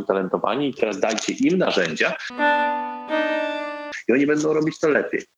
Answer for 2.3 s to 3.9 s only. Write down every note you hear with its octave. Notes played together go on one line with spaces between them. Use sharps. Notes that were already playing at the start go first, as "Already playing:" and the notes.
Already playing: B3
D4
D4 D#4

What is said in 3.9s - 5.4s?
i oni będą robić to lepiej.